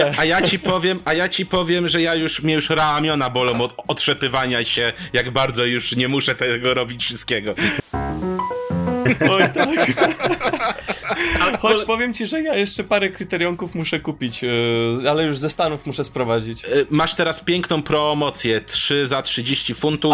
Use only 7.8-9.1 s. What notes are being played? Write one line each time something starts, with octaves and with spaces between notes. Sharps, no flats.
C#2
D#2
F#3
B5
B4
F2
B3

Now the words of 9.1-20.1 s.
Oj, tak. Choć powiem ci, że ja jeszcze parę kryterionków muszę kupić, e, ale już ze Stanów muszę sprowadzić. E, Masz teraz piękną promocję, 3 za 30 funtów.